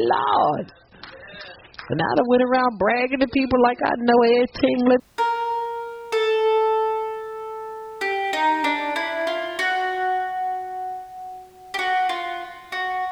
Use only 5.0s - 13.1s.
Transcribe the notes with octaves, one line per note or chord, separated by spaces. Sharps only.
A#4
A4
G4
D#4
D4
E4
F4
F#4
G4
F#4
F4
F#4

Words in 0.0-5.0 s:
Lord. And I done went around bragging to people like I know everything. Let